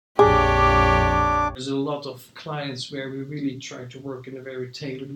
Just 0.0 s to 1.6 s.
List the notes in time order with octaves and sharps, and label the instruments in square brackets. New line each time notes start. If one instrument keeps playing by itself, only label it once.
[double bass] A#1 F2 [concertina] D4 D6 [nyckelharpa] G4 C#5 [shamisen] G#4